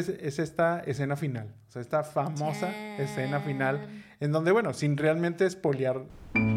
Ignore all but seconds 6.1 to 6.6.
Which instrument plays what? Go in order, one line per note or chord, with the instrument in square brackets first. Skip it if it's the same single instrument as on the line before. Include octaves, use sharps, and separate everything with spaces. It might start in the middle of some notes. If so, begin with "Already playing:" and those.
[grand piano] A2 D7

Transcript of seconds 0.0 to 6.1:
es, esta escena final, o sea, esta famosa escena final, en donde, bueno, sin realmente espolear